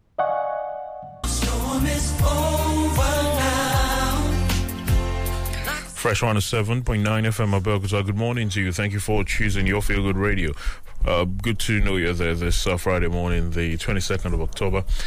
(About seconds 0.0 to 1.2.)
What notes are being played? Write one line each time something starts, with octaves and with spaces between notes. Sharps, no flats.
D5 D#5 F5 F#5 G#5 C#6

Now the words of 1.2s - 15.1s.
Storm is over now. Fresh 107.9 FM Abeokuta. Good morning to you. Thank you for choosing your Feel Good Radio. Uh, good to know you're there this uh, Friday morning, the 22nd of October,